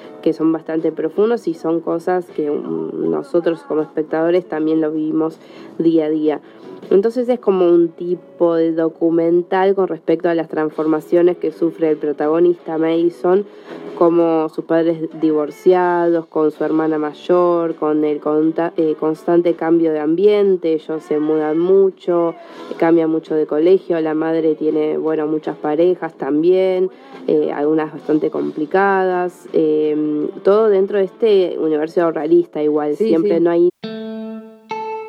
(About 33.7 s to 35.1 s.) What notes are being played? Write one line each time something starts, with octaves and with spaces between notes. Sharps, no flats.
A3
A4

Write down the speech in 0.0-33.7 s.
que son bastante profundos y son cosas que mm, nosotros como espectadores también lo vivimos día a día. Entonces es como un tipo de documental con respecto a las transformaciones que sufre el protagonista Mason, como sus padres divorciados, con su hermana mayor, con el eh, constante cambio de ambiente, ellos se mudan mucho, cambia mucho de colegio, la madre tiene, bueno, muchas parejas también, eh, algunas bastante complicadas, em, todo dentro de este universo realista igual, siempre no hay